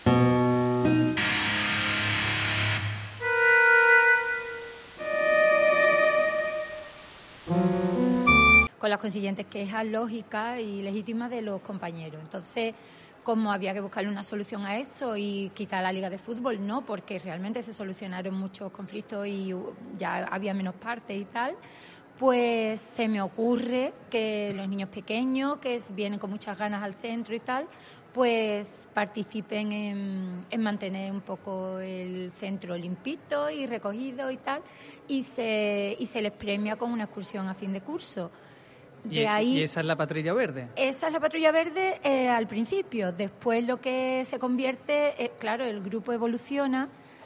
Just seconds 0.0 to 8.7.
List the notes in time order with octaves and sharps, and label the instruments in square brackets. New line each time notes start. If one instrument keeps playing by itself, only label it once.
[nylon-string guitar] B2
D#4
[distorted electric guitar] G#2 F3
[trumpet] A#4 [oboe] B4
[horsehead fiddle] D5 D#5
[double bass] F3 F#3
B3
[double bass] D2 [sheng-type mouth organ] D6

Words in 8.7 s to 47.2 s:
con las consiguientes quejas lógicas y legítimas de los compañeros. Entonces, como había que buscarle una solución a eso y quitar la liga de fútbol, no, porque realmente se solucionaron muchos conflictos y ya había menos partes y tal, pues se me ocurre que los niños pequeños que vienen con muchas ganas al centro y tal, pues participen en, en mantener un poco el centro limpito y recogido y tal, y se, y se les premia con una excursión a fin de curso. Y, De ahí, y esa es la Patrulla Verde. esa es la patrulla verde eh, al principio. Después lo que se convierte, eh, claro, el grupo evoluciona,